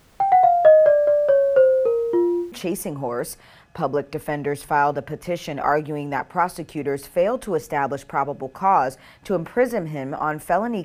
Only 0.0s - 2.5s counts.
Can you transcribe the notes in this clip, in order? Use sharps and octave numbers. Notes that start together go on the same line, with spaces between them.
G5
F#5
F5
D#5
D5
D5
C#5
C5
A#4
F4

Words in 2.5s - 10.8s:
Chasing Horse. Public defenders filed a petition arguing that prosecutors failed to establish probable cause to imprison him on felony